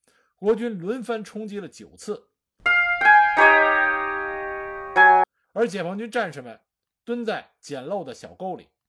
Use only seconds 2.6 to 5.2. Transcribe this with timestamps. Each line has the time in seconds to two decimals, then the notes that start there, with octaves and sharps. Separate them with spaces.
2.66 F5
3.01 G5 G#5
3.37 D#4 G4 C#5 D#5
4.96 F#3 G#5